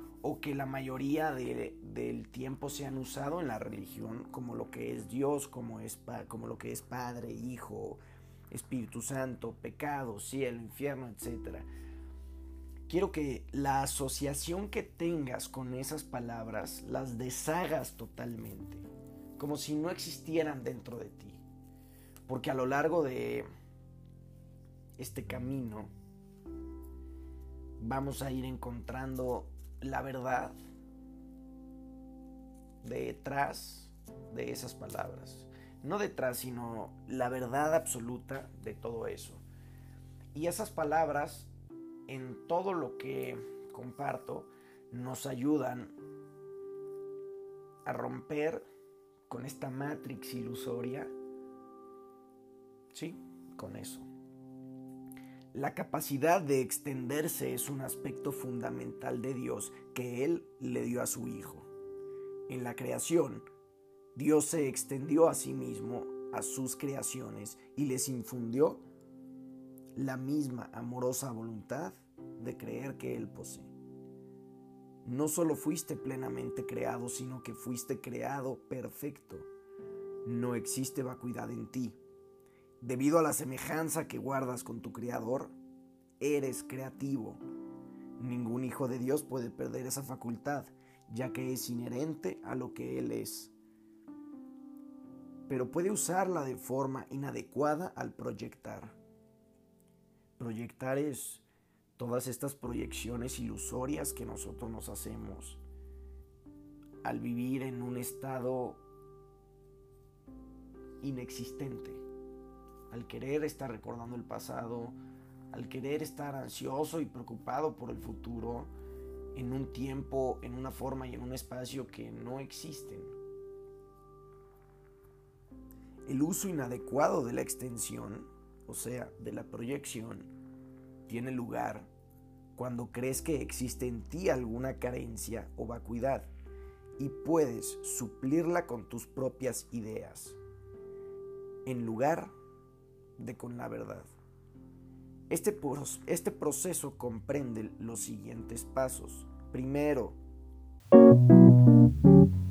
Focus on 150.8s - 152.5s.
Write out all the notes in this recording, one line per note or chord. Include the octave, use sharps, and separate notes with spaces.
A#3 C#4 F#4 C#5
B2
F#3 B3 E4
B2
A#3 D4
D2
D3 F#3 C#4 G4
F#2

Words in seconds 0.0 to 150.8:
o que la mayoría del tiempo se han usado en la religión como lo que es Dios, como, es, como lo que es Padre, Hijo, Espíritu Santo, pecado, cielo, infierno, etcétera quiero que la asociación que tengas con esas palabras las deshagas totalmente, como si no existieran dentro de ti. Porque a lo largo de este camino vamos a ir encontrando la verdad detrás de esas palabras. No detrás, sino la verdad absoluta de todo eso. Y esas palabras en todo lo que comparto nos ayudan a romper con esta matrix ilusoria. Sí, con eso. La capacidad de extenderse es un aspecto fundamental de Dios que Él le dio a su Hijo. En la creación, Dios se extendió a sí mismo a sus creaciones y les infundió la misma amorosa voluntad de creer que Él posee. No solo fuiste plenamente creado, sino que fuiste creado perfecto. No existe vacuidad en ti. Debido a la semejanza que guardas con tu Creador, eres creativo. Ningún hijo de Dios puede perder esa facultad, ya que es inherente a lo que Él es. Pero puede usarla de forma inadecuada al proyectar. Proyectar es todas estas proyecciones ilusorias que nosotros nos hacemos al vivir en un estado inexistente, al querer estar recordando el pasado, al querer estar ansioso y preocupado por el futuro, en un tiempo, en una forma y en un espacio que no existen. El uso inadecuado de la extensión, o sea, de la proyección, tiene lugar cuando crees que existe en ti alguna carencia o vacuidad y puedes suplirla con tus propias ideas, en lugar de con la verdad. Este, este proceso comprende los siguientes pasos. Primero,